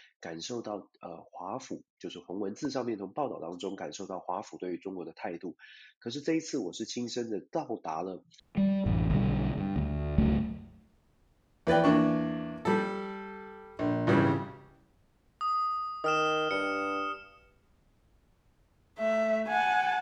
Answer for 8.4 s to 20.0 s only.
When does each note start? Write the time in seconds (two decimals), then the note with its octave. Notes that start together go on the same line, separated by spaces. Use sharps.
8.57 G3
8.86 A1 F#2
9.10 B1 D3 G3
9.58 G2
9.76 D2
10.18 C#2 G2 F#3 A3
11.67 E2 B4 D5 G5
11.84 E2 A#3 D4 C#6
12.65 G3 A4
13.79 A#1
14.07 G#1 C#3 E3 G3
15.41 D#6
16.04 D#3 D#6 F6 E7
16.51 G2 C#7
18.99 A3 E5
19.48 F#5 G#5 A5